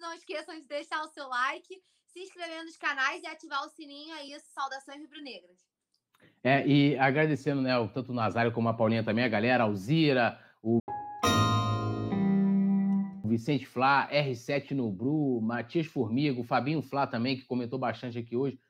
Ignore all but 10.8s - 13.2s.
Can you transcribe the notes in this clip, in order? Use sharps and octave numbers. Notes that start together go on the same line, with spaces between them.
G#5
A1 G#2 A#3 A#4 D#5 C6 D#6
E3 G3